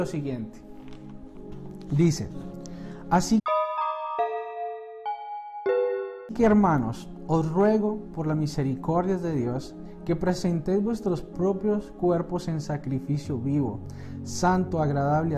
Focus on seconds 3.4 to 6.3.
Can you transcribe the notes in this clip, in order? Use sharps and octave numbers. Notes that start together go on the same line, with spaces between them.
D#5 B5 D#6
A#5 D6
A4 F5
G#5
G4 B4